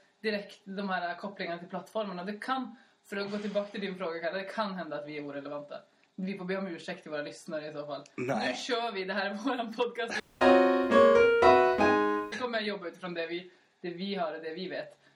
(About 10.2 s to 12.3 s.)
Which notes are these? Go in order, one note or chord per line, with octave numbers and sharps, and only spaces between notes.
C4 F4 F#4 C#5 D#5 A#5
G#3 A#3 C#5
A#4
F#4 B4 D#5 E5
G#3 D#4 G#5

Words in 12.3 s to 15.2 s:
Vi kommer att jobba utifrån det vi, det vi har och det vi vet.